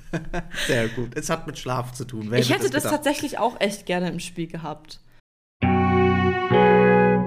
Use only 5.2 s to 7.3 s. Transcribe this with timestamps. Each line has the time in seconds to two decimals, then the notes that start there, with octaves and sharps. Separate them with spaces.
5.63 F#2 B2 F#4 G5
6.51 B1 F#3 G#4 B4 G#5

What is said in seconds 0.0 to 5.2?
Sehr gut. Es hat mit Schlaf zu tun. Wer ich hätte das, das tatsächlich auch echt gerne im Spiel gehabt.